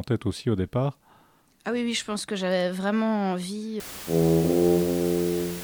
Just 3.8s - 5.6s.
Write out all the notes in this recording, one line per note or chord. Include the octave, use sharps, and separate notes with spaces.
E2
F2
F2